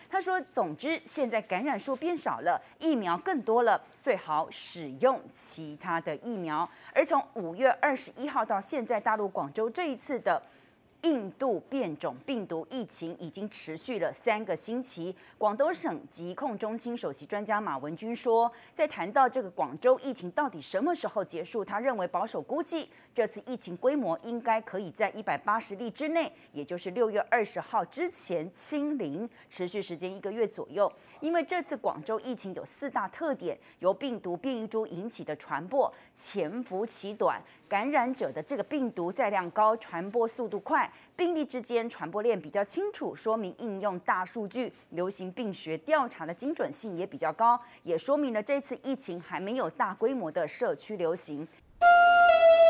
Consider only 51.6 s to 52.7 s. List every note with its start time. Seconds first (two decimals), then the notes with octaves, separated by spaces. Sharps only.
51.83 F5
52.29 E5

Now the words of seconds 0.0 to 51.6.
他说：“总之，现在感染数变少了，疫苗更多了，最好使用其他的疫苗。”而从五月二十一号到现在，大陆广州这一次的。印度变种病毒疫情已经持续了三个星期。广东省疾控中心首席专家马文军说，在谈到这个广州疫情到底什么时候结束，他认为保守估计，这次疫情规模应该可以在一百八十例之内，也就是六月二十号之前清零，持续时间一个月左右。因为这次广州疫情有四大特点：由病毒变异株引起的传播，潜伏期短，感染者的这个病毒载量高，传播速度快。病例之间传播链比较清楚，说明应用大数据、流行病学调查的精准性也比较高，也说明了这次疫情还没有大规模的社区流行。